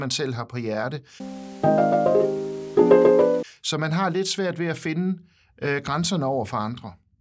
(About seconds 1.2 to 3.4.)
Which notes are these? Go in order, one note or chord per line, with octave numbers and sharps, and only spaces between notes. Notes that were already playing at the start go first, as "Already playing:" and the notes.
Already playing: G3 C4
D#3 G#3 C4 D#5 G5
D5 F5
D5 F5
C5 D#5
G#4
G4
F3 B3 D4 G#4
G#4 C5
G#4 C5
B4 D5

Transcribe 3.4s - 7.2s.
Så man har lidt svært ved at finde øh, grænserne over for andre,